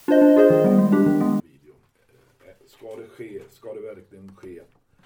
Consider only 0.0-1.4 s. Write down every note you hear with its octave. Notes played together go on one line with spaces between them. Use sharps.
D4 F4 C5 D#5
D4
F4 G#4 C5 D#5
D#3
G3 B3
G#3
D4 G4
D#3
G#3 B3